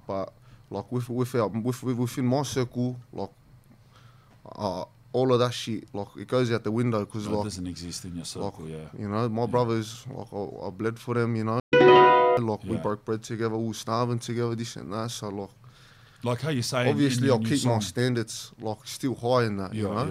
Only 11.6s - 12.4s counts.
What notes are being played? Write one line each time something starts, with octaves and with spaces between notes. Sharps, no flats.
B4
F#4
D#5
F5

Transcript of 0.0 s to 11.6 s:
But like with with, our, with with within my circle, like uh, all of that shit, like it goes out the window because That like doesn't exist in your like circle. yeah. you know my brothers, like I, I bled for them, you know.